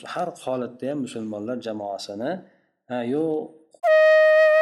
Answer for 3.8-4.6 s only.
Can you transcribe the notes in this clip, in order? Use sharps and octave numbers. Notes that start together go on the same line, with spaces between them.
F5
D#5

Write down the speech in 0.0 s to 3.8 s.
har holatda ham musulmonlar jamoasini yo'q